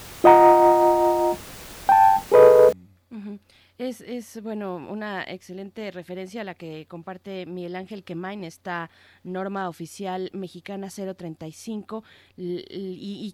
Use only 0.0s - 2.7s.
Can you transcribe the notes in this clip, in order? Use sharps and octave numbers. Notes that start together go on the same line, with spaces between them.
F4 D#5 F#5 A#5
G5 A5
G#4 A4 B4 D#5